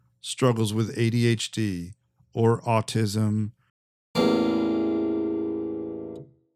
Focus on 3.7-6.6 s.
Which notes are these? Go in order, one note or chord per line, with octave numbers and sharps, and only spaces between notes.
A1 E2 A#3